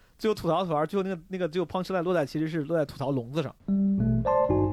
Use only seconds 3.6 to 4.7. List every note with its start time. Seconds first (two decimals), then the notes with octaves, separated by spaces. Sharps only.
3.68 G3
3.98 A1 B2 A3
4.25 C5 D5 A5 C6
4.49 G#1 G2 D#4 F#4 G#5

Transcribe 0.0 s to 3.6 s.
最后吐槽吐槽，最后那个那个最后胖吃赖落在其实是落在吐槽笼子上。